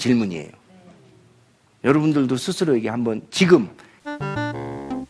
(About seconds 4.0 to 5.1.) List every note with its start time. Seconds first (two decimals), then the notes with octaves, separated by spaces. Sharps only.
4.06 D4
4.20 D3 G3
4.36 A#2 D4
4.53 C#2
4.90 C4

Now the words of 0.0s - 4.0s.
질문이에요. 여러분들도 스스로에게 한번 지금